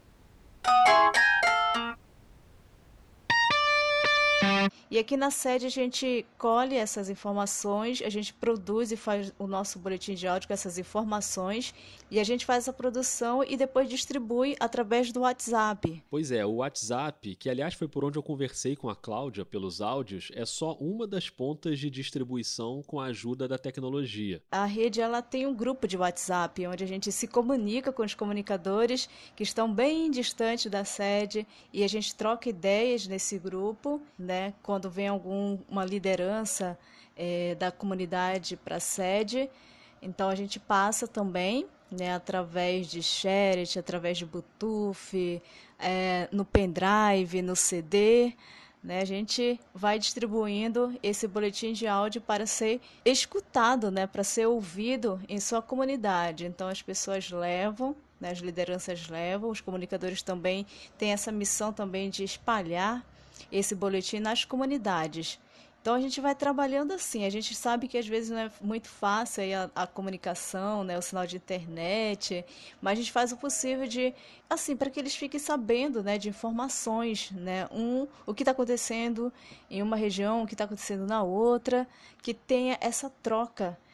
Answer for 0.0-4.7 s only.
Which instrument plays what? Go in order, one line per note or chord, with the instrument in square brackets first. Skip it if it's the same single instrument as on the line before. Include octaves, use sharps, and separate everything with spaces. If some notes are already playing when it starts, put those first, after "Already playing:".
[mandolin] F#5 D#6
E4 G#4 C6 C#6
G5 G#5 A#5
A4 F5
A#3
[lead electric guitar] A#5
D5
D5
G3